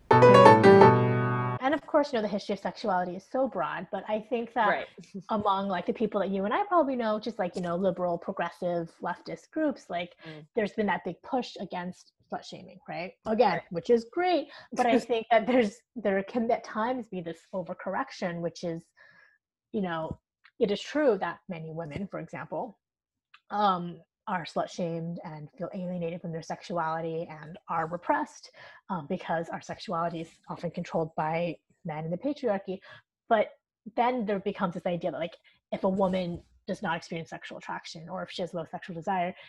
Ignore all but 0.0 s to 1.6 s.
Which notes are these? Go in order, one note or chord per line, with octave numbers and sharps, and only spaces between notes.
B2 A4
B4
G3
C#5
A2 A4
E3 G3 G4
B2 A4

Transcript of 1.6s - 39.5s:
And of course, you know, the history of sexuality is so broad, but I think that right among like the people that you and I probably know, just like, you know, liberal, progressive, leftist groups, like Mm. there's been that big push against slut shaming, right? Again, Right. which is great. But I think that there's there can at times be this overcorrection, which is, you know, it is true that many women, for example, um, are slut shamed and feel alienated from their sexuality and are repressed um, because our sexuality is often controlled by men in the patriarchy. But then there becomes this idea that, like, if a woman does not experience sexual attraction or if she has low sexual desire,